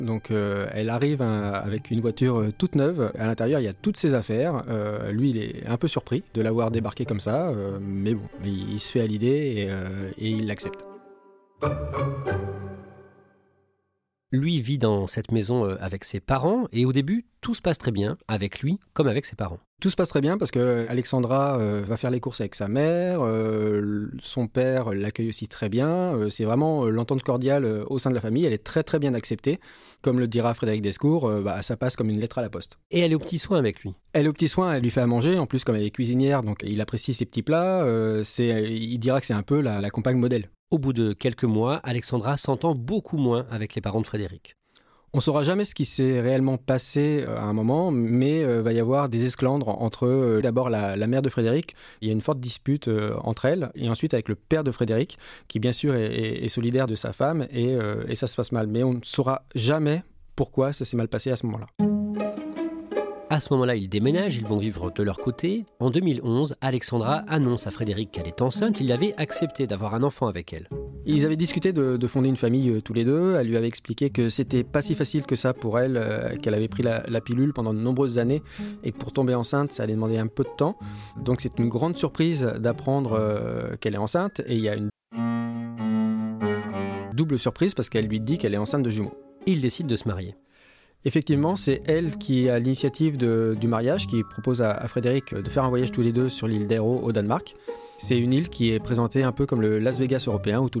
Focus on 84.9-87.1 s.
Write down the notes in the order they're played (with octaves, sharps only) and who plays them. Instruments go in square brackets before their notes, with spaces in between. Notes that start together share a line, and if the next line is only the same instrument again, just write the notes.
[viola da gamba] A#2 A#3
A2 A3
G#2 G#3
G2 G3